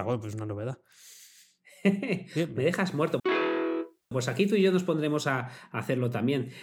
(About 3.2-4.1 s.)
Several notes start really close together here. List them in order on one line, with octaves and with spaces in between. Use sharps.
F#4 E4 G#4 B4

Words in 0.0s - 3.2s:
Bueno, pues una novedad. Me dejas muerto.